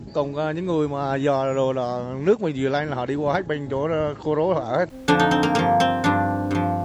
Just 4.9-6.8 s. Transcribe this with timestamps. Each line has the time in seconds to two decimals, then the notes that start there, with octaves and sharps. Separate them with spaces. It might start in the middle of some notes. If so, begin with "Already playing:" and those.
Already playing: C4
5.08 F2 D3 F3 D4
5.19 D#4
5.31 C4
5.43 A#3
5.55 G2 F3 A#3
5.80 C4
6.04 G2 F3 D4
6.51 G2 F3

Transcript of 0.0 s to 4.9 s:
Còn uh, những người mà giờ rồi là nước mà vừa lên là họ đi qua hết bên chỗ ờ, cô rố họ hết.